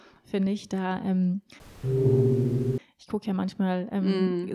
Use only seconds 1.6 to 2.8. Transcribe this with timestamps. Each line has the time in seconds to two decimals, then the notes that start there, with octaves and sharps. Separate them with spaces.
1.83 C3
1.90 D3
1.97 C#3
2.04 A#2
2.11 B2